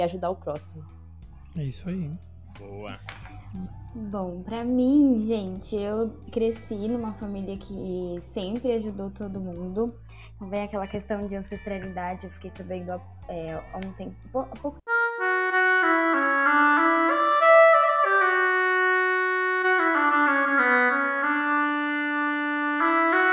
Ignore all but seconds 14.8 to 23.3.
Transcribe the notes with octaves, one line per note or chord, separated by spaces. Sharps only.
A#4
F#4
F#4
E4
C#4
D4
E4
D5
E5
D5
E5
D5
G4
F#4
F#4
E4
D4
D4
C#4
C#4
B3
C#4
D4
E4
F#4